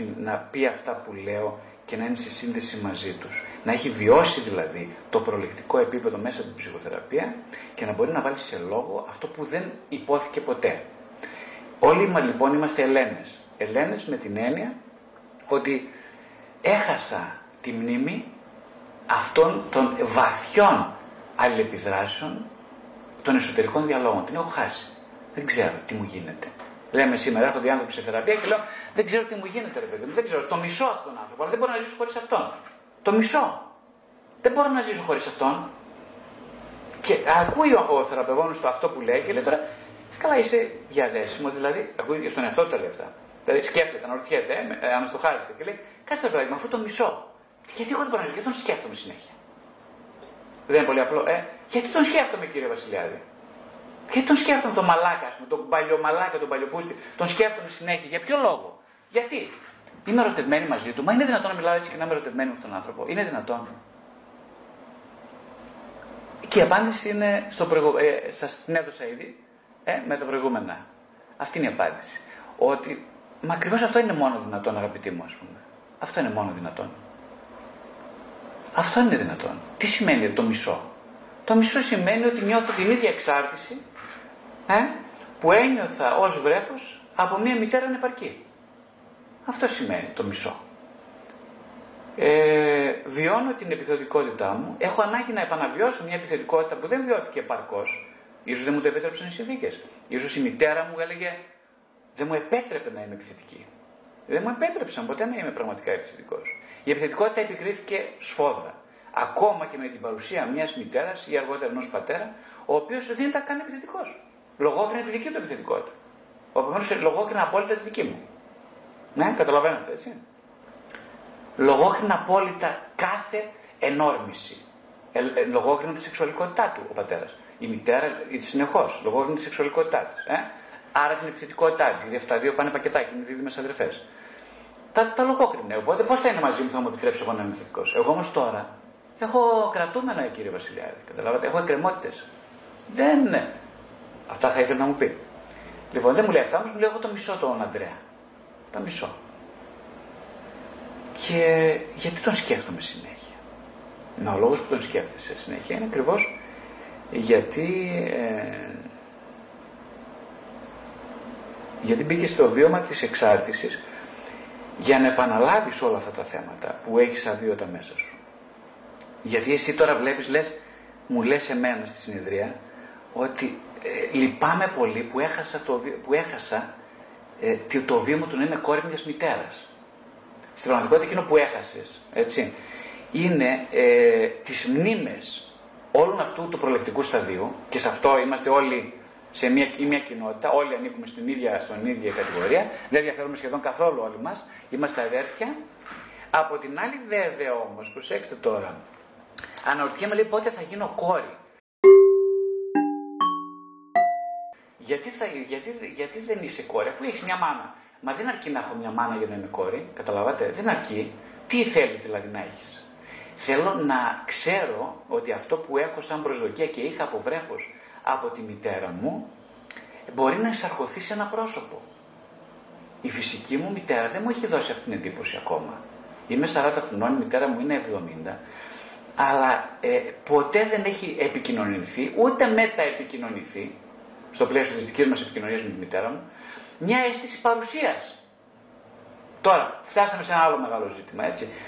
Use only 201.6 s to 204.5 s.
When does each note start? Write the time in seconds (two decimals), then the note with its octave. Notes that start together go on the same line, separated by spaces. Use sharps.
201.84 G4
202.75 D4
203.21 C#6
203.95 F5